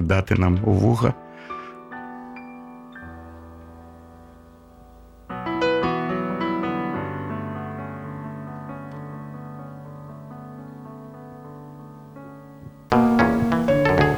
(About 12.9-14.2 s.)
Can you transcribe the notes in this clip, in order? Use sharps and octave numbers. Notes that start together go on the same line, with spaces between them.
B2 A#3
E2 A#2 C#4
E3
D3 C#5
F#2 A4
D2 G#4